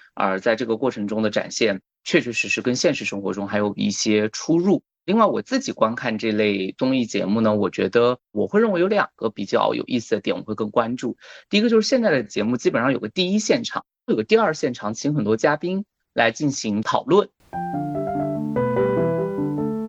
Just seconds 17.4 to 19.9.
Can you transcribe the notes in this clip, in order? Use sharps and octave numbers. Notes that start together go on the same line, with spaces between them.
F3 G5
D3 F5
G3 E5
F5
D3 E5
A3
B2 B4
G3 B4
E3
G3
D3
A3 A4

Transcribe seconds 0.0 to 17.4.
而在这个过程中的展现，确确实实跟现实生活中还有一些出入。另外，我自己观看这类综艺节目呢，我觉得我会认为有两个比较有意思的点，我会更关注。第一个就是现在的节目基本上有个第一现场，有个第二现场，请很多嘉宾来进行讨论。